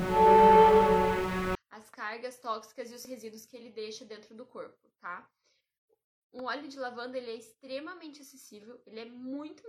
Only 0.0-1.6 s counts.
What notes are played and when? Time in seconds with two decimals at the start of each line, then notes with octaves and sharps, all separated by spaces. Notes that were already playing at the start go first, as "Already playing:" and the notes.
Already playing: F#3
0.10 G3 A4
0.61 F#3